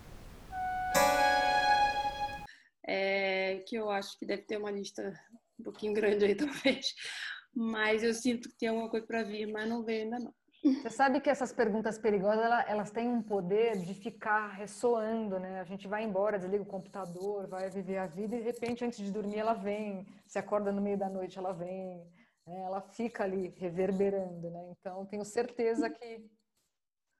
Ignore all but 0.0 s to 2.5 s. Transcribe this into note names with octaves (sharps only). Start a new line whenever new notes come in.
F#5
C#4 D4 B4 G#5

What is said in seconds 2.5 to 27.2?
é, que eu acho que deve ter uma lista um pouquinho grande aí, talvez. Mas eu sinto que tem alguma coisa para vir, mas não veio ainda não. Você sabe que essas perguntas perigosas, elas têm um poder de ficar ressoando, né? A gente vai embora, desliga o computador, vai viver a vida e de repente, antes de dormir, ela vem. Se acorda no meio da noite, ela vem né, ela fica ali reverberando, né? Então tenho certeza que